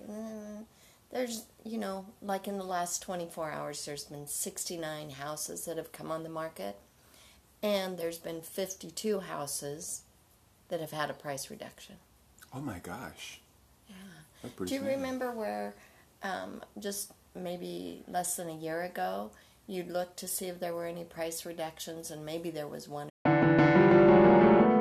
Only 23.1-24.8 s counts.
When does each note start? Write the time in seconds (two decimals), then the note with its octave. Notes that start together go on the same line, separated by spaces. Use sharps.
23.25 D3 E3
23.42 D3 E3
23.58 D3
23.75 F3 G3
23.91 F3 G3
24.08 F#3 G#3
24.24 G#3 A#3
24.41 G3 A3
24.57 A3 B3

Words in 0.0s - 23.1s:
Mm, There's, you know, like in the last 24 hours, there's been 69 houses that have come on the market, and there's been 52 houses that have had a price reduction. Oh my gosh. Yeah. Do you remember where um, just maybe less than a year ago you'd look to see if there were any price reductions and maybe there was one